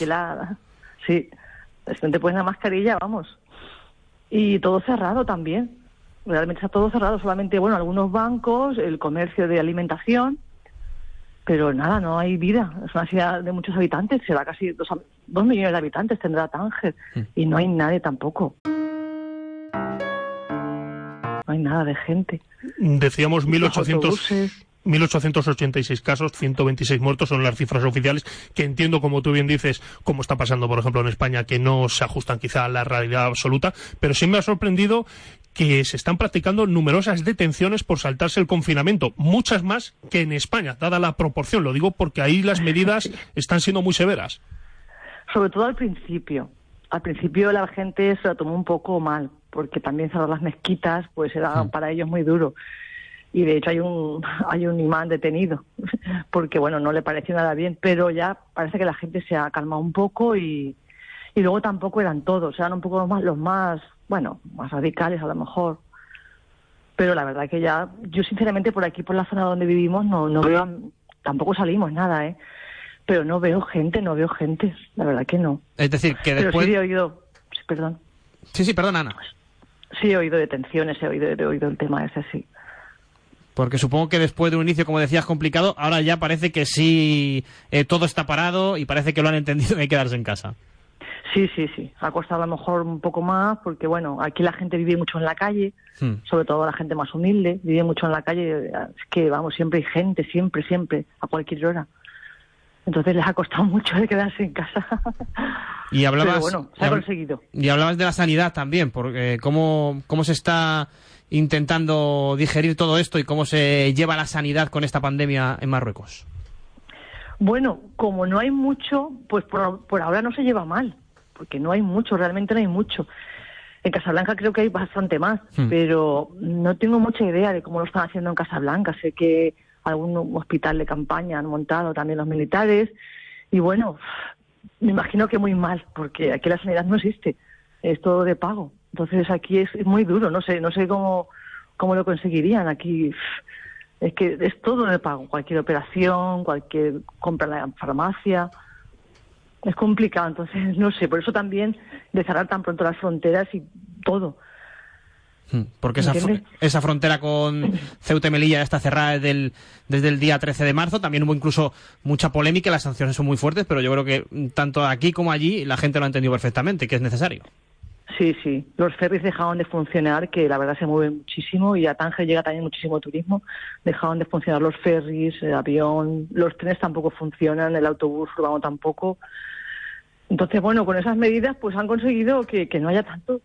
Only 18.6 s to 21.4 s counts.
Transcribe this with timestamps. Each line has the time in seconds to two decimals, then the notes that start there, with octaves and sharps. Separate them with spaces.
18.65 D#4
19.73 C2
20.00 C#5
20.49 D2
21.23 A#2